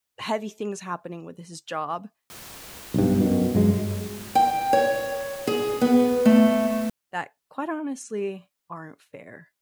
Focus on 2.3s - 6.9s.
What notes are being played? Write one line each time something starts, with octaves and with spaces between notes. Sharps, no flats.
B1 G2
F#2 B2
G2 F#3 G#3
G5
C#5
G#4
B3
A3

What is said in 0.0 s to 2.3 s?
heavy things happening with his job